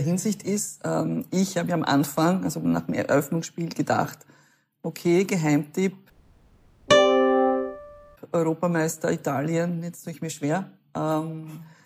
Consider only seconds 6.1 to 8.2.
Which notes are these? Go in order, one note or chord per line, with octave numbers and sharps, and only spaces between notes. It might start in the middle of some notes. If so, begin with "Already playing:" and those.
C4 G4 D5